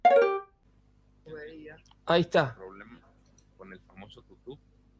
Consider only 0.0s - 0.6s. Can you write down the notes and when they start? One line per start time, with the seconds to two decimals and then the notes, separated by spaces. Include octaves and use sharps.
0.05 F5
0.10 C#5
0.16 A#4
0.21 G4